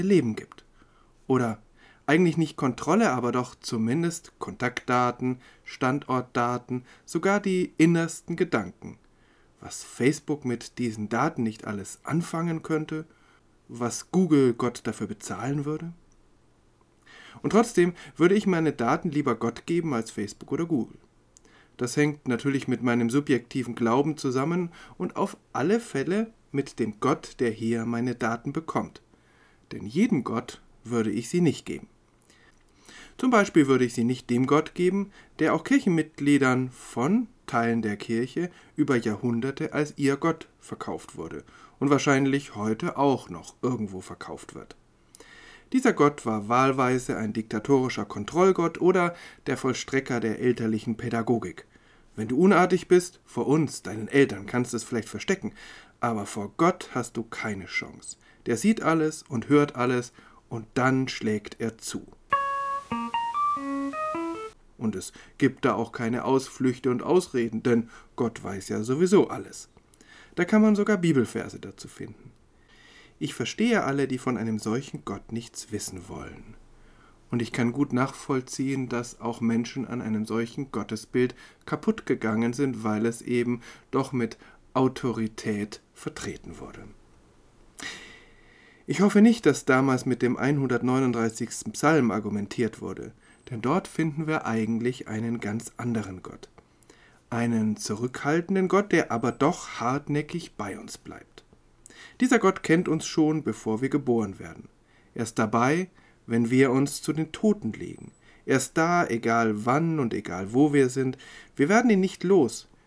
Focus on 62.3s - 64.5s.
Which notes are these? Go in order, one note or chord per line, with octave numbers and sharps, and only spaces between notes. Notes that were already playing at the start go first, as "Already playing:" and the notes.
C#5
A#3
A#5
D6
C#4
D#5
E4
A4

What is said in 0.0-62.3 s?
Leben gibt. Oder eigentlich nicht Kontrolle, aber doch zumindest Kontaktdaten, Standortdaten, sogar die innersten Gedanken. Was Facebook mit diesen Daten nicht alles anfangen könnte, was Google Gott dafür bezahlen würde. Und trotzdem würde ich meine Daten lieber Gott geben als Facebook oder Google. Das hängt natürlich mit meinem subjektiven Glauben zusammen und auf alle Fälle mit dem Gott, der hier meine Daten bekommt. Denn jedem Gott würde ich sie nicht geben. Zum Beispiel würde ich sie nicht dem Gott geben, der auch Kirchenmitgliedern von Teilen der Kirche über Jahrhunderte als ihr Gott verkauft wurde und wahrscheinlich heute auch noch irgendwo verkauft wird. Dieser Gott war wahlweise ein diktatorischer Kontrollgott oder der Vollstrecker der elterlichen Pädagogik. Wenn du unartig bist, vor uns, deinen Eltern, kannst du es vielleicht verstecken, aber vor Gott hast du keine Chance. Der sieht alles und hört alles und dann schlägt er zu.